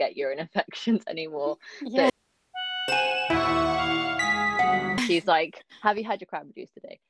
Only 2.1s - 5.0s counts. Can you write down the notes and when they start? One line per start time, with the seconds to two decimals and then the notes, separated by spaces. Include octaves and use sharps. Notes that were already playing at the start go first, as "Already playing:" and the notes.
2.54 F#5
2.88 C5 G#5 E7
3.30 D#2 A#2 E4 E5 F#5 C#6
3.77 F5
4.19 G#3 G#5 D#6 B6
4.59 G1 F#3 F#5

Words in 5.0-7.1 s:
that she's like, "Have you had your cranberry juice today?